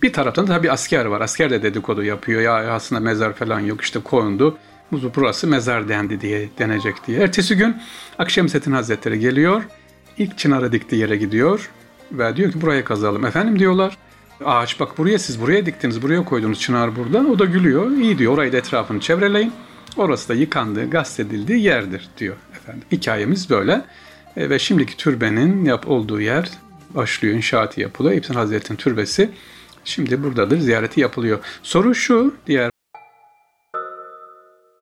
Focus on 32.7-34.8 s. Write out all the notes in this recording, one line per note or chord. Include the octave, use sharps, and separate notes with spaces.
F5 G#5
F#4 A#4 C5 D#5 D#6 E6